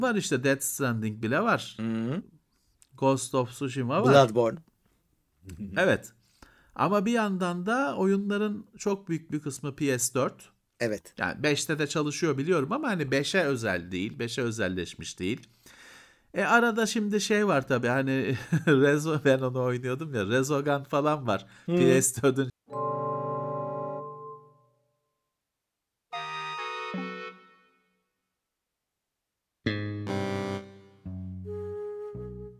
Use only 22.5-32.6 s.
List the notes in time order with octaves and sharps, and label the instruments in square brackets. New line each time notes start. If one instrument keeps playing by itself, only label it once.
[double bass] B2 D3 [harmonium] G3 C#4 [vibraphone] A4 C6
[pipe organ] D#3 G4 [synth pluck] F5 [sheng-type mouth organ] A#5 D#6
[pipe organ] F#4 A4 B4 [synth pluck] G#5 G#6 C7
[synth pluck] F#3 C4
[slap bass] G#2
[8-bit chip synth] G2 C3 G3
[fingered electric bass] F#2
[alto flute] G#4
[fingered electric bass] B1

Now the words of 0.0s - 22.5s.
var işte Death Stranding bile var. Hı-hı. Ghost of Tsushima var. Bloodborne. Evet. Ama bir yandan da oyunların çok büyük bir kısmı PS4. Evet. Yani 5'te de çalışıyor biliyorum ama hani 5'e özel değil. 5'e özelleşmiş değil. E arada şimdi şey var tabii hani Rezo ben onu oynuyordum ya Rezogan falan var. PS4'ün